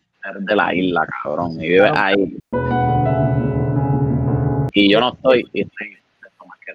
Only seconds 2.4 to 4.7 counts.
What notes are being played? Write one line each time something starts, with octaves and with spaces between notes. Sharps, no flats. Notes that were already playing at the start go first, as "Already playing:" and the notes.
E1 B4
E1 F#5
D2 F#5
C#3 E5
E1
E1
D2
C#3
E1
E1
D2
C#3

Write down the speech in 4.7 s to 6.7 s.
Y yo no estoy, y estoy